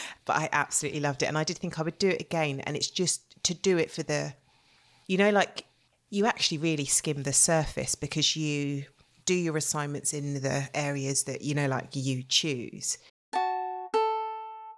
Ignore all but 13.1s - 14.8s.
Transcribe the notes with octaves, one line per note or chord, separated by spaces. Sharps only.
F#4 A5
A4